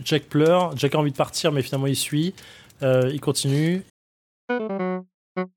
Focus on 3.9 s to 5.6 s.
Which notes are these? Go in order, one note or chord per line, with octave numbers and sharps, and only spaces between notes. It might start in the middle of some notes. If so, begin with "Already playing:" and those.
B3
A3
G3
F#3
F#3